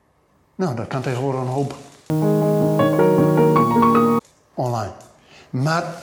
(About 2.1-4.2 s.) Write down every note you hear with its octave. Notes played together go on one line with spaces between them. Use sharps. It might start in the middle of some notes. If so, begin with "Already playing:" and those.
Already playing: D#3
G#3
G#3
D#3
D#3 C#5
C#5
F#3 A#4
D#3 C#5
A#3 A#4
A#2 C#6
A#3 A#5
C#6
A#3 D#6